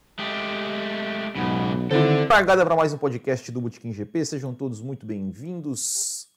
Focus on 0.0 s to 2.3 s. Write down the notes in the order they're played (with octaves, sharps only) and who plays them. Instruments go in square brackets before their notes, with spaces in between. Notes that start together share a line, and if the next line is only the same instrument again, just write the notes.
[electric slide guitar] G#3 A3 G4
[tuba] B1 [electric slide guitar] G#2 C#3 [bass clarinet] B3
[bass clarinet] D3 [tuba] D#3 [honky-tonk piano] C4 E4 [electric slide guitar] A4 D5